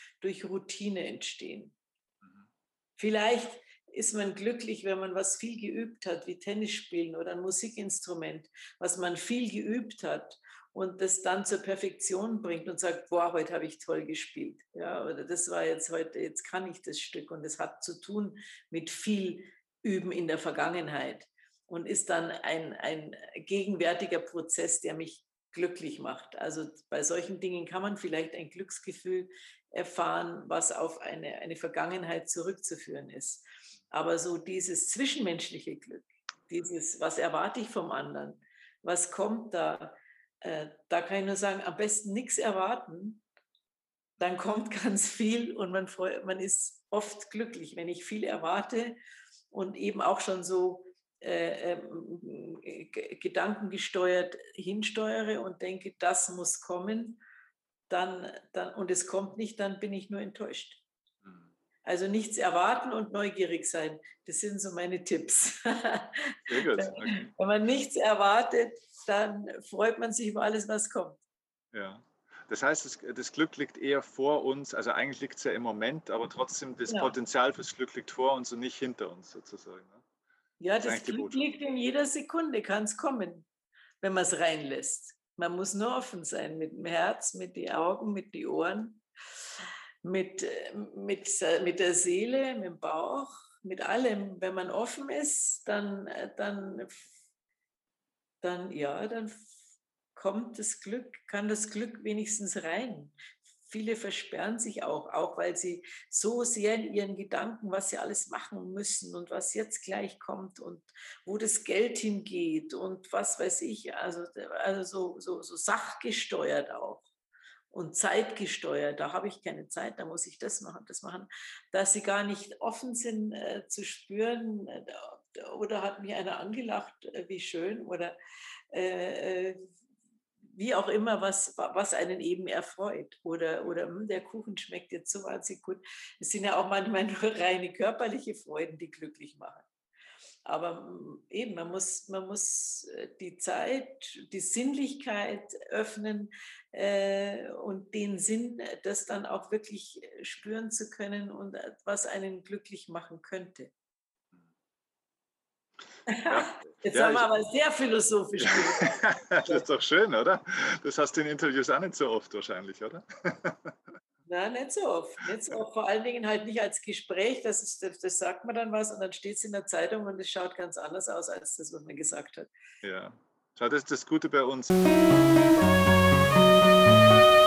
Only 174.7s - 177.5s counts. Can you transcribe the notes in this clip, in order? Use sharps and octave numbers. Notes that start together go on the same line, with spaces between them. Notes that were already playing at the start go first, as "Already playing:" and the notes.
Already playing: F#3
D#4 E4
C#3
D#4
F#2 C#5
F#2
C#3
F#3 D#5
F#3
A2
F#4